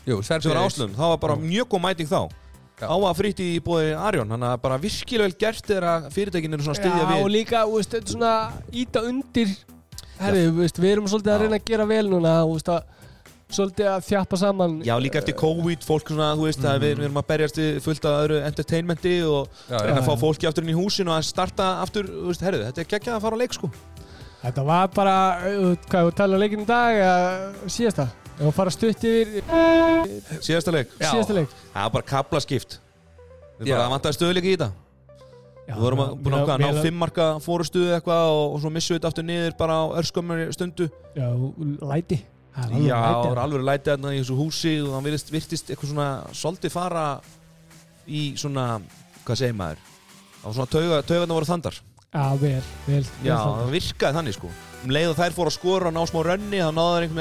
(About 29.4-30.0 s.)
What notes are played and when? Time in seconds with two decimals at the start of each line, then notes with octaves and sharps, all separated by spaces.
29.50 E4